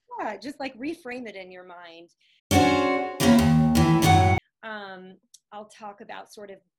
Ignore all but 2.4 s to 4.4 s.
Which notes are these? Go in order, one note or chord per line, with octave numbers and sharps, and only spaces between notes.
C#4 D4 F#4 G#4 C5
E3 G3 A#3 B3 C#4 C5
D#2
A2 E3
F#2 A2 F#3 G#3 F4 F#5